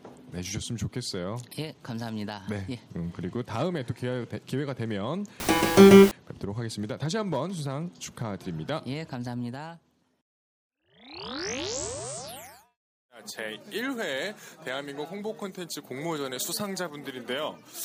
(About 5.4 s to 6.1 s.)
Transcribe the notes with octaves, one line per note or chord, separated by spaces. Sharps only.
E3
E3
G3
G3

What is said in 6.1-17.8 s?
뵙도록 하겠습니다. 다시 한번 수상 축하드립니다. 예, 감사합니다. 제 1회 대한민국 홍보 콘텐츠 공모전의 수상자분들인데요.